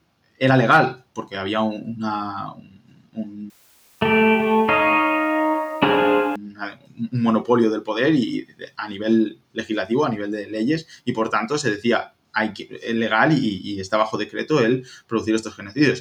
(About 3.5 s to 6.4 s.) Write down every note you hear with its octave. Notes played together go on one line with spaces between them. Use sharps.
A3 G4
A3
D#4 C#5 D#5 F5
D4 G#4 C5 F5 G#5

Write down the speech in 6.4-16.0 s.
monopolio del poder y a nivel legislativo, a nivel de leyes, y por tanto se decía hay que, es legal y, está bajo decreto el producir estos genocidios.